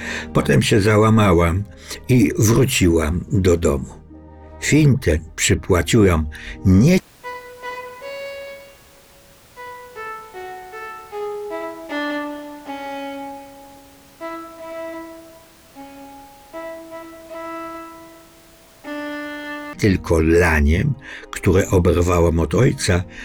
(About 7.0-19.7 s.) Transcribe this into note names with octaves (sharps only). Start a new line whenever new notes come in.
B4
B4
C#5
B4
A4
F#4
A4
G#4
E4
D4
C#4
E4
E4
C#4
E4
E4
E4
D4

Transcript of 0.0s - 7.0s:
Potem się załamałam i wróciłam do domu. Film ten przypłaciłam nie